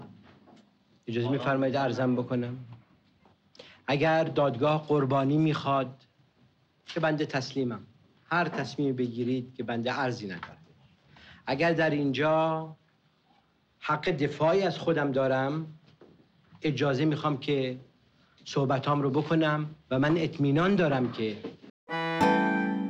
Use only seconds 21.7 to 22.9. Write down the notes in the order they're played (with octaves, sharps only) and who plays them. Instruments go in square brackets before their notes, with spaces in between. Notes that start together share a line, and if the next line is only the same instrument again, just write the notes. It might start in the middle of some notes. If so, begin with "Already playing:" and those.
[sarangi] E3 [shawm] B4
[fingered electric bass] G3 A3 C#4 [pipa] B3 A4 [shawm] G5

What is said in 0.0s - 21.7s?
اجازه میفرمایید ارزم بکنم. اگر دادگاه قربانی می‌خواد که بنده تسلیمم. هر تصمیمی بگیرید که بنده ارزی ندارم اگر در اینجا حق دفاعی از خودم دارم اجازه می‌خوام که صحبتام رو بکنم و من اطمینان دارم که